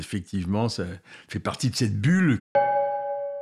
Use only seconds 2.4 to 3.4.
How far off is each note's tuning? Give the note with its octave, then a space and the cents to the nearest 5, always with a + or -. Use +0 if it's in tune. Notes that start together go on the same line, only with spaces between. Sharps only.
C#5 +40 G#5 -20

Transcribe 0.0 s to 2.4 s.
effectivement, ça fait partie de cette bulle